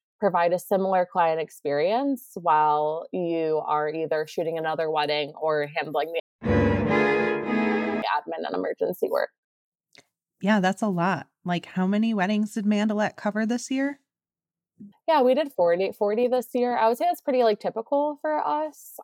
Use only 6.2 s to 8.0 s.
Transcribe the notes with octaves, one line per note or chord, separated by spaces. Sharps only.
D2 G2 A#2 C#3 A#3 B4
D3 A3 F4 G#4 A#4 B4
A3 B3 D#4 E4 G#4